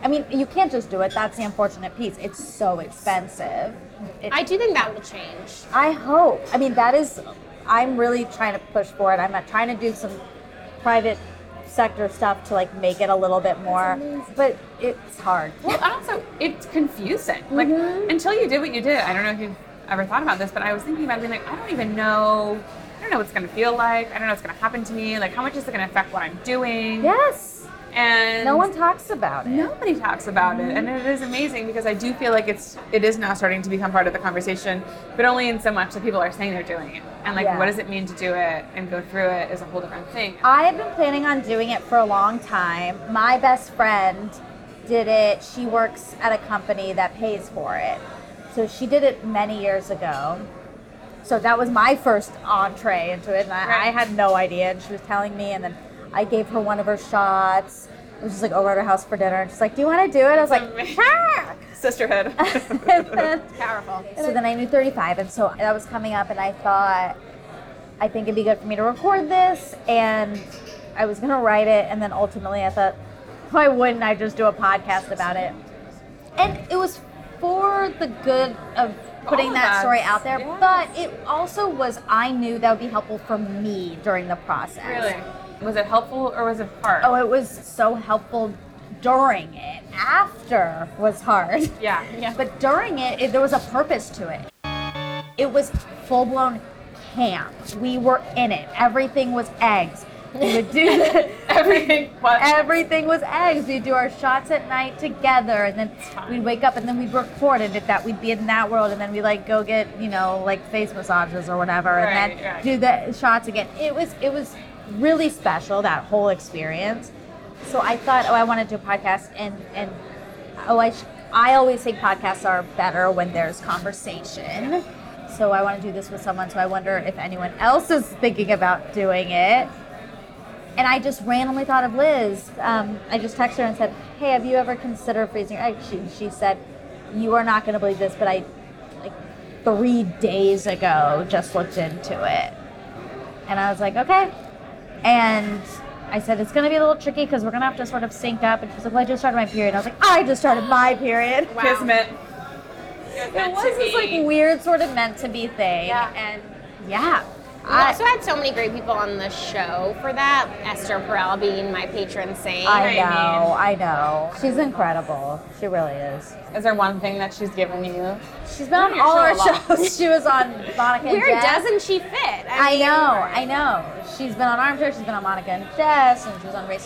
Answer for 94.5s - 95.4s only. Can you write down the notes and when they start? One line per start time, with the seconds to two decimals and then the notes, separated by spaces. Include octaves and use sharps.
94.64 D2 D#5 G#5 C#6
94.95 D3 C#5 A5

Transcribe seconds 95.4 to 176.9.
It was full blown camp. We were in it. Everything was eggs. We would do Everything. What? everything was eggs. We'd do our shots at night together, and then we'd wake up, and then we'd record. And if that, we'd be in that world, and then we like go get you know like face massages or whatever, and then Right, right. do the shots again. It was it was really special that whole experience. So I thought, oh, I want to do a podcast, and and oh, I sh- I always think podcasts are better when there's conversation. So I want to do this with someone. So I wonder if anyone else is thinking about doing it. And I just randomly thought of Liz. Um, I just texted her and said, "Hey, have you ever considered freezing your eggs?" She, she said, "You are not going to believe this, but I, like, three days ago, just looked into it." And I was like, "Okay." And I said, "It's going to be a little tricky because we're going to have to sort of sync up." And she's like, "Well, I just started my period." I was like, "I just started my period." Kismet. It was this like weird sort of meant to be thing, Yeah. and yeah, We also had so many great people on the show for that. Esther Perel being my patron saint. I I know, I know. She's incredible. She really is. Is there one thing that she's given you? She's been on all show our shows. She was on Monica and Where Jess. doesn't she fit? I mean, know, I know. She's been on Armchair, she's been on Monica and Jess, and she was on Race